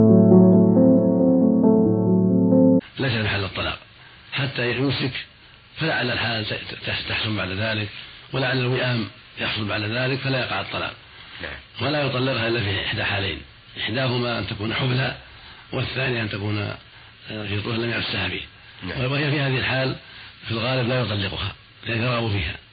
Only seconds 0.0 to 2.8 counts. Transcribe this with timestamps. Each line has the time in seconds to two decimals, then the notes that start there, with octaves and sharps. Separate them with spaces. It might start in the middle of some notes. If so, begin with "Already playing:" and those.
Already playing: A2 A3 C4
0.09 F#3
0.31 F#3
0.53 A3
0.76 C4
0.97 C4
1.19 C4
1.41 A3
1.63 A3
1.85 A2
2.07 F#3
2.29 C4
2.51 C4